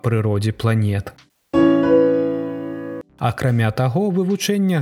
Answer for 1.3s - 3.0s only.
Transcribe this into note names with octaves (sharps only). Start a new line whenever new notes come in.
A2 E3 C#4 C#5
B4